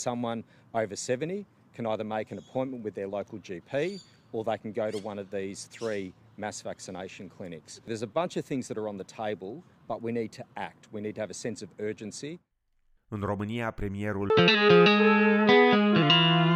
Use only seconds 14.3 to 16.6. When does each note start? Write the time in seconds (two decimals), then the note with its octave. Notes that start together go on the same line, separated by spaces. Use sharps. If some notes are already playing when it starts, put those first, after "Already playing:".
Already playing: A4
14.38 F3
14.48 A3
14.55 G#3 G#4
14.70 F3
14.86 G#3
15.02 A4
15.49 B3 G#4
15.73 G#3
15.95 E3 F4
16.02 D3
16.10 E3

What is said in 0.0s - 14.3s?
someone over 70 can either make an appointment with their local GP or they can go to one of these three mass vaccination clinics. There's a bunch of things that are on the table, but we need to act. We need to have a sense of urgency. În România, premierul